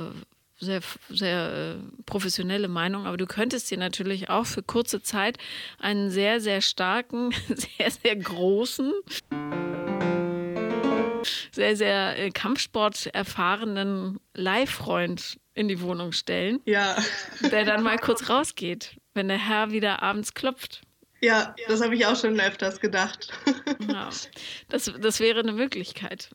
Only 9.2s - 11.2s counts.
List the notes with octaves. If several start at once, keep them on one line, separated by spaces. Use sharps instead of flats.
D3
F3
F3
G3
F3
A3
A#3
C#4
A3
A#3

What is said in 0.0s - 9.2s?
sehr, sehr äh, professionelle Meinung, aber du könntest dir natürlich auch für kurze Zeit einen sehr, sehr starken, sehr, sehr großen,